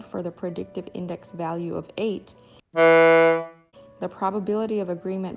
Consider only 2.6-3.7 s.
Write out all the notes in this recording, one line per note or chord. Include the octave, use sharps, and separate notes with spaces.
E3